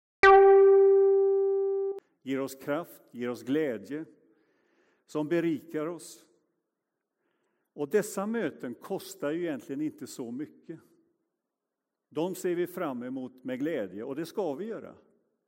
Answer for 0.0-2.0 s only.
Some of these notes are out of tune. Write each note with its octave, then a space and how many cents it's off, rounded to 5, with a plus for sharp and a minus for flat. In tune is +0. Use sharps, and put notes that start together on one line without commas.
G4 +0